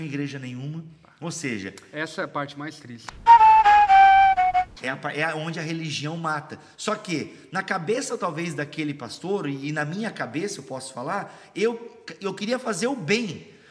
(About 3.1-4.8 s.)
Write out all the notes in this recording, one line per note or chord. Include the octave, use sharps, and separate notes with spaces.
A#5
A5
G#5
G5
F#5
F#5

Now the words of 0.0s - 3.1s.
igreja nenhuma. Ou seja, essa é a parte mais triste.